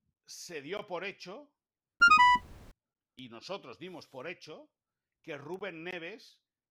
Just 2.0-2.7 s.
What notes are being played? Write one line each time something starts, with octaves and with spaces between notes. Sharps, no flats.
F6
D#6
B5